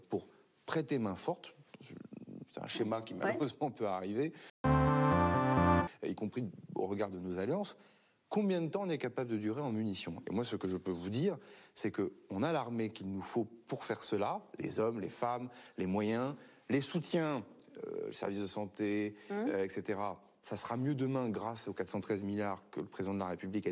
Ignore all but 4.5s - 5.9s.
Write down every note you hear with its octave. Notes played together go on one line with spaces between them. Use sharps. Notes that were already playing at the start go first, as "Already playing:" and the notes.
D2 C4
D3
F2 D4
C3
F2 D4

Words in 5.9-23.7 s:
y compris au regard de nos alliances. Combien de temps on est capable de durer en munitions? Et moi, ce que je peux vous dire, c'est qu'on a l'armée qu'il nous faut pour faire cela, les hommes, les femmes, les moyens, les soutiens, euh, le service de santé, Mmh. euh, etc. Ça sera mieux demain grâce aux 413 milliards que le président de la République a